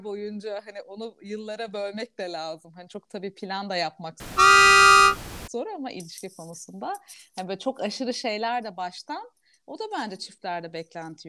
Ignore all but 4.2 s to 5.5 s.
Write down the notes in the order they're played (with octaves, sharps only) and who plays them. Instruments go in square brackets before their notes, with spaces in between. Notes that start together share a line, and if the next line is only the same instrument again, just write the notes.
[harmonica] G4 D#6 F6